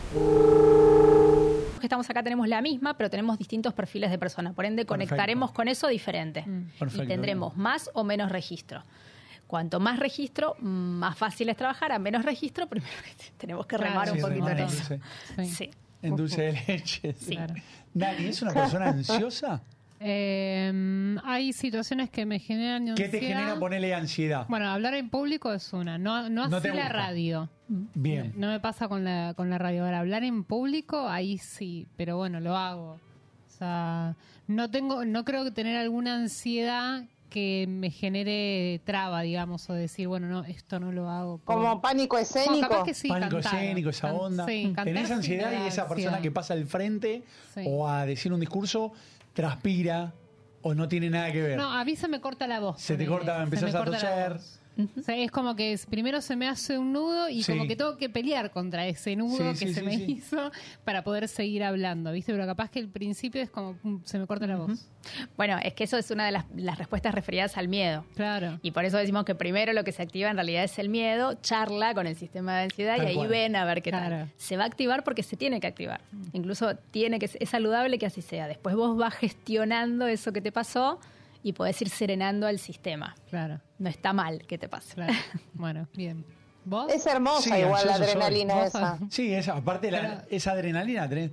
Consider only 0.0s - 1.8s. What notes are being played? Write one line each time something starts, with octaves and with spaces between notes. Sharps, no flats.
D#3 G#4 A4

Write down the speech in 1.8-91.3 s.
que estamos acá tenemos la misma, pero tenemos distintos perfiles de persona, por ende conectaremos con eso diferente Perfecto. y tendremos más o menos registro. Cuanto más registro, más fácil es trabajar, a menos registro, primero tenemos que remar un poquito en eso. sí. En dulce de leche. Sí. Dani, ¿es una persona ansiosa? Eh, hay situaciones que me generan ¿Qué te genera ponerle ansiedad? Bueno, hablar en público es una, no, no, No así la radio. Bien. No me pasa con la, con la radio. Ahora, hablar en público, ahí sí, pero bueno, lo hago. O sea, no tengo, no creo que tener alguna ansiedad que me genere traba, digamos, o decir, bueno, no, esto no lo hago. por- Como pánico escénico. que sí, Pánico cantar. escénico, esa onda. sí, ¿Tenés ansiedad y esa persona ansiedad. que pasa al frente Sí. o a decir un discurso transpira o no tiene nada que ver? No, a mí se me corta la voz. Se te corta, Se empezás me a corta toser. Voz. O sea, es como que es- primero se me hace un nudo y Sí. como que tengo que pelear contra ese nudo Sí, que sí, se sí, me sí. hizo para poder seguir hablando, ¿viste? Pero capaz que el principio es como pum, se me corta la voz. Bueno, es que eso es una de las, las respuestas referidas al miedo. Claro. Y por eso decimos que primero lo que se activa en realidad es el miedo, charla con el sistema de ansiedad Tal y ahí cual. ven a ver qué Claro. tal. Se va a activar porque se tiene que activar. Incluso tiene que es saludable que así sea. Después vos vas gestionando eso que te pasó y podés ir serenando al sistema. Claro, No está mal que te pase. claro. bueno, bien. ¿Vos? Es hermosa Sí, igual la soy. adrenalina esa. Sí, esa, aparte la- Pero- esa adrenalina,